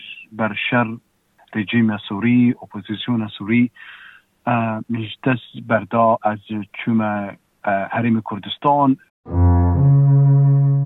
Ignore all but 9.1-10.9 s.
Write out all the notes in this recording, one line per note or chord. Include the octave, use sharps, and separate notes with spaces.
F2
C#3